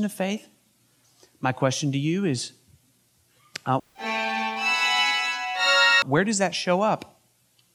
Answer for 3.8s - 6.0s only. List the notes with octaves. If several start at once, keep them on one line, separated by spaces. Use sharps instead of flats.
A3 G5
F#5 G#5 B5 E6
C#5 A#5 E6 F6 A#6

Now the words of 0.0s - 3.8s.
of faith. My question to you is uh,